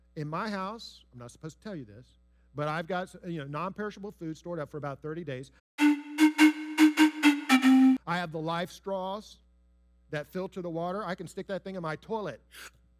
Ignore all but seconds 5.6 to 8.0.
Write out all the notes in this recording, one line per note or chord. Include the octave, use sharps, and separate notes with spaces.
D4
D#4
D#4
D#4
D#4
D4
C4
C4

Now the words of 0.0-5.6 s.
in my house, I'm not supposed to tell you this, but I've got you know non-perishable food stored up for about 30 days.